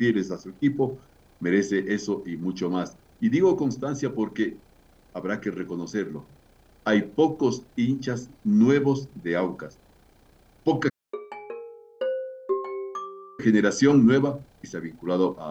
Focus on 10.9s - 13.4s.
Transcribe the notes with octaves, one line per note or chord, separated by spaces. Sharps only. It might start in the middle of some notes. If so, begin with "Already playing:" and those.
G#4
G#5
A#4
C5
G4
G5
D6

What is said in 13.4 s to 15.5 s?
generación nueva y se ha vinculado a